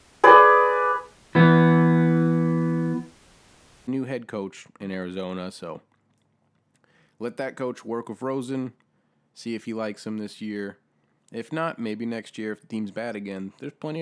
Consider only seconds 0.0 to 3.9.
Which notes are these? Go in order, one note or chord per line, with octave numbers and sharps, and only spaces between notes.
G#4 B4 D5
E3 B3